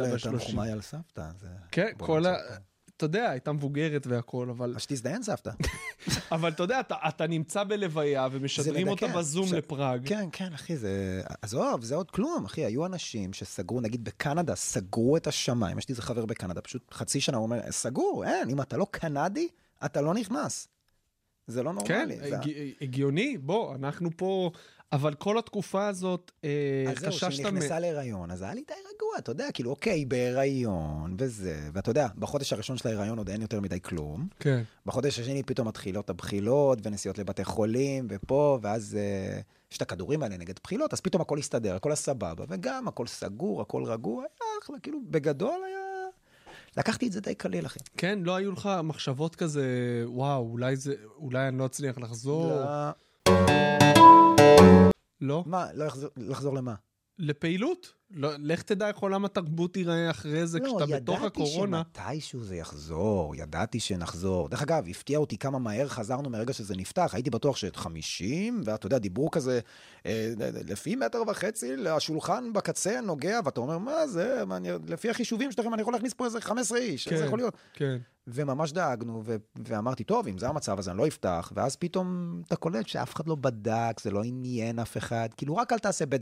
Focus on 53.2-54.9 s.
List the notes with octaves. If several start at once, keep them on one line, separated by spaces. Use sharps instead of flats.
F#2
D3
D3
E4
D3
F#2